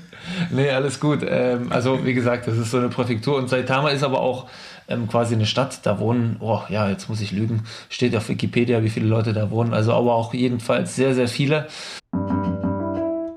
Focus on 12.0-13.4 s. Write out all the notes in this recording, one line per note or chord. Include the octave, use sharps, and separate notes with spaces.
G2
G2
G2
G2
E4
E4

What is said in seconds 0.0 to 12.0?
Nee, alles gut. Ähm, also, wie gesagt, das ist so eine Präfektur und Saitama ist aber auch ähm, quasi eine Stadt. Da wohnen, oh ja, jetzt muss ich lügen, steht auf Wikipedia, wie viele Leute da wohnen. Also, aber auch jedenfalls sehr, sehr viele.